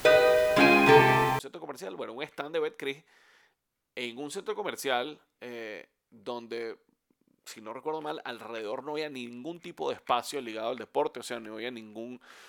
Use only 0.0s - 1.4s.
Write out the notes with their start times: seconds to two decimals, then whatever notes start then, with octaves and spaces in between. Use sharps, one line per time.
0.05 G4 B4 D#5
0.56 G#3 C#4 F4 G#4 G5 G#5
0.86 C3 G4 A4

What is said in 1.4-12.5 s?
centro comercial. Bueno, un stand de Betcris en un centro comercial donde, si no recuerdo mal, alrededor no había ningún tipo de espacio ligado al deporte, o sea, no había ningún